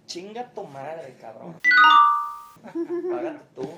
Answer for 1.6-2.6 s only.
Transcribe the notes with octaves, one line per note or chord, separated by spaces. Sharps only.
B6
F#6
D#6
A#5
D6